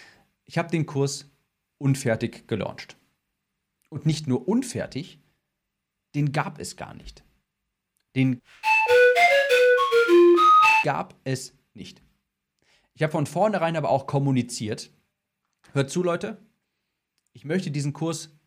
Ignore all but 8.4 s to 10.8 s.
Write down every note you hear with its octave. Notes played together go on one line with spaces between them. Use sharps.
A5
B4
F5
C#5
B4
C#6
A#4
F4
D#6
A5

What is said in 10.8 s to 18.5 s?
gab es nicht. Ich habe von vornherein aber auch kommuniziert. Hört zu, Leute. Ich möchte diesen Kurs